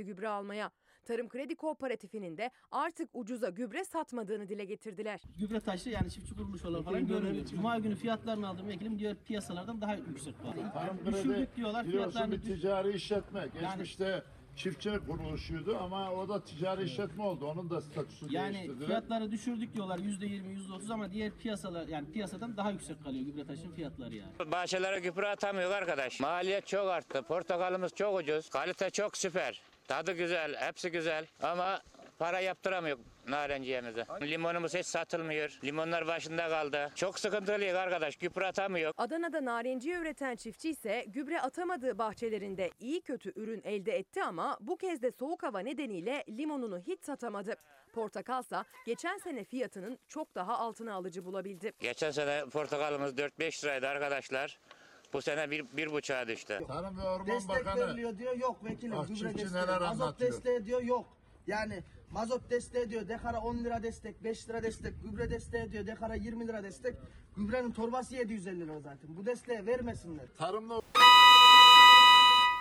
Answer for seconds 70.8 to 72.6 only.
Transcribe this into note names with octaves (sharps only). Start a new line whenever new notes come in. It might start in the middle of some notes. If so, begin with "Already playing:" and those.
B5 D#6